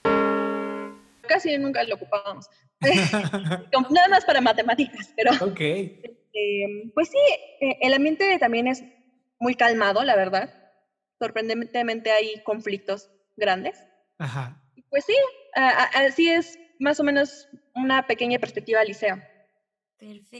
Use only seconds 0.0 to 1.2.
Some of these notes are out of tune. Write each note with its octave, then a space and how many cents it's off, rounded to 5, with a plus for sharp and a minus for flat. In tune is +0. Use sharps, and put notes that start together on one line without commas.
G#3 -15 C#4 +0 A#4 -45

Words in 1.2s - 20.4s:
casi nunca lo ocupábamos. Nada más para matemáticas, pero Ok. eh, pues sí, eh, el ambiente también es muy calmado, la verdad. Sorprendentemente hay conflictos grandes. Ajá. Pues sí, así es más o menos una pequeña perspectiva al liceo. Perfecto.